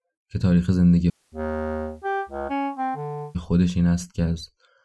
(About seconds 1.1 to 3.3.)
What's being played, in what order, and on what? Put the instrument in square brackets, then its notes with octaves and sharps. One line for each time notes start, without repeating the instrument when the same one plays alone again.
[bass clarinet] D#2
G4
C#2
C#4
C4
D3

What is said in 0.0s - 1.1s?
که تاریخ زندگی